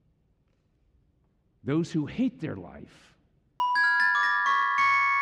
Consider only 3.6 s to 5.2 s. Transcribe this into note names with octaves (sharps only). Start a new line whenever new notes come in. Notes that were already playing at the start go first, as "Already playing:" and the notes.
Already playing: B5
G#6
F6
A6
D6
A#6
C#6 B6
C#6 C#7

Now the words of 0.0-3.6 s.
Those who hate their life